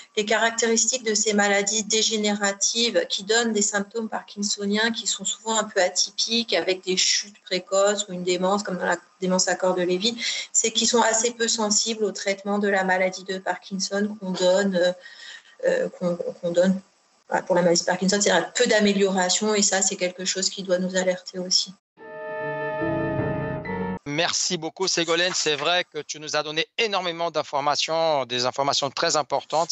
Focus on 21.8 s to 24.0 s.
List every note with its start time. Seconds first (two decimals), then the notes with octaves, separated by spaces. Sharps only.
22.02 A4 D#5
22.39 D3
22.81 G1 C#3 E3 E4
23.18 E1 C2
23.65 G1 F#3 A4 A#4 B6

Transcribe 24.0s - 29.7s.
Merci beaucoup, Ségolène. C'est vrai que tu nous as donné énormément d'informations, des informations très importantes.